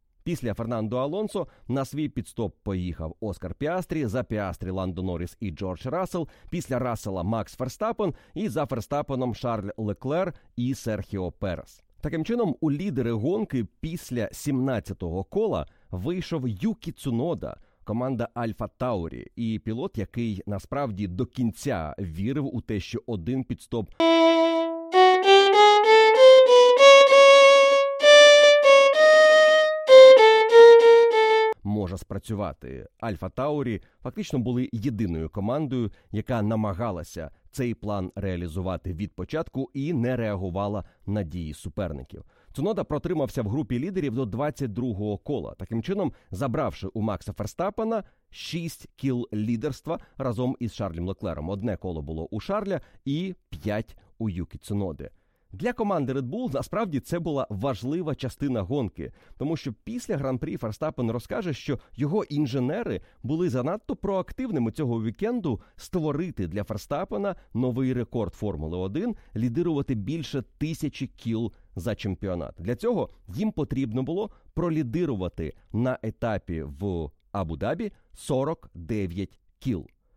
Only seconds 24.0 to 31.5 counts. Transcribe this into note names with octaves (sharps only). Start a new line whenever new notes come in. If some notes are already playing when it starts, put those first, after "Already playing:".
Already playing: E4
F#4
G4
G#4
A4
C5
B4
C#5
C#5
D5
C#5
D#5
C5
A4
A#4
A#4
A4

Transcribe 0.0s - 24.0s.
Після Фернандо Алонсо на свій піт-стоп поїхав Оскар Піастрі, за Піастрі Ландо Норріс і Джордж Рассел, після Рассела Макс Ферстапен і за Ферстапеном Шарль Леклер і Серхіо Перес. Таким чином, у лідери гонки після 17-го кола вийшов Юкі Цунода– команда Альфа Таурі і пілот, який насправді до кінця вірив у те, що один піт-стоп